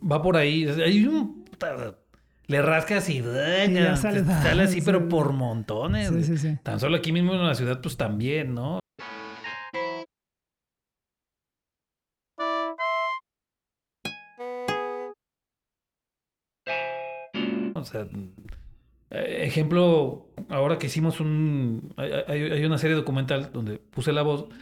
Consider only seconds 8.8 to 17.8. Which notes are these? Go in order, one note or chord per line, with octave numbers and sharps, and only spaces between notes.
B3 C#4 A4 C#5
C5 G#5 A#5
E3 F#3 E4 C5 B5
E4 D5
E5 C6
G#5
B3
G#4
C5 E5 G#5
G#3 A#3 C#4 D4 F4 F#4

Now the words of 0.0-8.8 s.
Va por ahí. Hay un. Le rascas y. ya sale- te sale así, sí. pero por montones. Sí, sí, sí. Tan solo aquí mismo en la ciudad, pues también, ¿no?